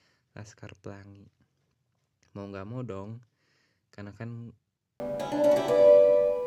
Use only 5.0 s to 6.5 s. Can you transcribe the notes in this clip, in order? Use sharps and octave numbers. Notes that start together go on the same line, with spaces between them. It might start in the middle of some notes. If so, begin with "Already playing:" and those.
Already playing: D2 C#3 G3 B3
C#4 E4
D4
C#4 E4
F#4
E4 G4
B4 D5